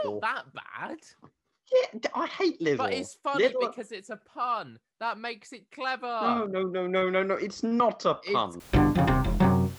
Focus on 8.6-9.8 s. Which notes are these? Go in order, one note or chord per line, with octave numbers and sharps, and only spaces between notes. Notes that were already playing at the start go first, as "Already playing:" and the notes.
A1 G2 B2 D3
F2 C#3
D#1 C3
E1
F#2 C3 F#3